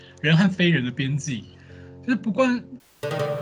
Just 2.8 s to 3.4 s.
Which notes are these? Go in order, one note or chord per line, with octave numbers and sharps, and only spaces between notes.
D3
D#3
D3